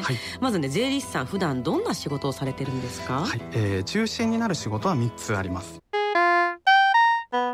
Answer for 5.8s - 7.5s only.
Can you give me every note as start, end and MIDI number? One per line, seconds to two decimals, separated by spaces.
5.93 6.12 68
6.15 6.50 65
6.67 6.89 79
6.94 7.17 82
7.33 7.51 59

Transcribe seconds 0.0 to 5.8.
はい、まずね税理士さん普段どんな仕事をされてるんですか？はい、えー、中心になる仕事は3つあります